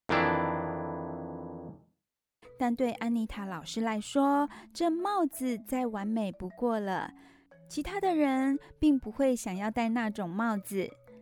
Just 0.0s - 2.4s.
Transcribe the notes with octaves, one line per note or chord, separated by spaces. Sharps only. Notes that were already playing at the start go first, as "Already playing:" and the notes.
F2 D#3 E3 D4 E4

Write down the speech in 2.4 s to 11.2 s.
但对安妮塔老师来说，这帽子再完美不过了。其他的人并不会想要戴那种帽子，